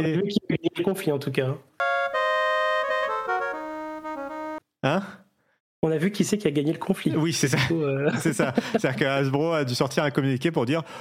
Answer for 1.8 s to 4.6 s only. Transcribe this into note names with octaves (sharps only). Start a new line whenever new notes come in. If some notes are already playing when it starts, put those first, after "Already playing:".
Already playing: C#5 F5
C5 D#5
C#5
C5 D#5
C#5
A4 C5
F#4 A#4
A#4 C#5
D#4
D#4
C#4
D#4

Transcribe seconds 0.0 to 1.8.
On a vu, le conflit en tout cas.